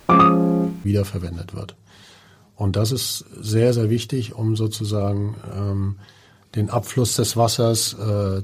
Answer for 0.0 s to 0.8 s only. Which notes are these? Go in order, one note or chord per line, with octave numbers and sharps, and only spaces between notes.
F3 G#3 C#4 D6
D#6